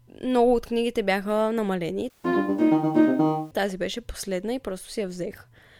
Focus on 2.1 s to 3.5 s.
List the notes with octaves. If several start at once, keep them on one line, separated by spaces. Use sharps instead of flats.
F2 F4
G2
G2
A#2 D#4
D#3
D#3
A#2 D#4
C3
D#3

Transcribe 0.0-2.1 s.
много от книгите бяха намалени.